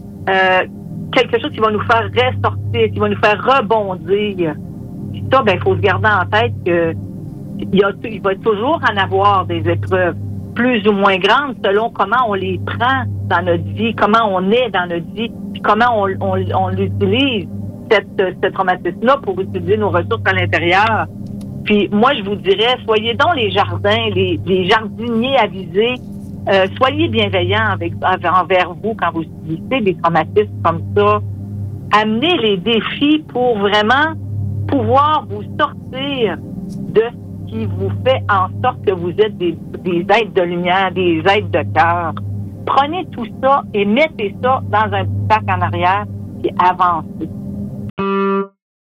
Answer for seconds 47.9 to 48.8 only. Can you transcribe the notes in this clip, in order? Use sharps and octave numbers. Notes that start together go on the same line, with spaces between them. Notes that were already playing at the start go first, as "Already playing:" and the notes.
G3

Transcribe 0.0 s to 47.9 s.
euh, quelque chose qui va nous faire ressortir, qui va nous faire rebondir. Ben, il faut se garder en tête que il, y a, il va toujours en avoir des épreuves plus ou moins grandes selon comment on les prend dans notre vie, comment on est dans notre vie, puis comment on, on, on l'utilise, ce traumatisme-là, pour utiliser nos ressources à l'intérieur. Puis moi, je vous dirais, soyez donc les jardins, les, les jardiniers avisés, euh, soyez bienveillants avec, envers vous quand vous subissez des traumatismes comme ça. Amenez les défis pour vraiment pouvoir vous sortir de ce qui vous fait en sorte que vous êtes des, êtres de lumière, des êtres de cœur. Prenez tout ça et mettez ça dans un petit sac en arrière et avancez.